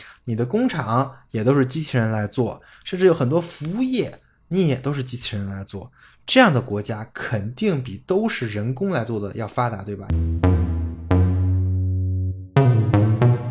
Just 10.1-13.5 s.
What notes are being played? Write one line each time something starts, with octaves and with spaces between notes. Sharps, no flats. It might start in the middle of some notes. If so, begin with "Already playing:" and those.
Already playing: E2
F#2
E2
F#2
C#3
B2
A2
G#2
G#2
A2
B2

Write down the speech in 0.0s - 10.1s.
你的工厂也都是机器人来做，甚至有很多服务业，你也都是机器人来做。这样的国家肯定比都是人工来做的要发达，对吧？